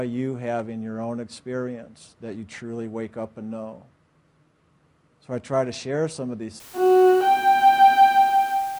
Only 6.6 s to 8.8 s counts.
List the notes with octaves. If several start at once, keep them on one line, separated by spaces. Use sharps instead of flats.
F#4
G5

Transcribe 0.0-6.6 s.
you having your own experience that you truly wake up and know. So I try to share some of these